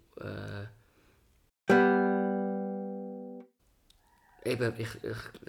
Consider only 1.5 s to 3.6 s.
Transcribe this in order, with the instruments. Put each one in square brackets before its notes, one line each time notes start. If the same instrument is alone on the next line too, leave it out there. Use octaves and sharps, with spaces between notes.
[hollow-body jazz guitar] G3 B3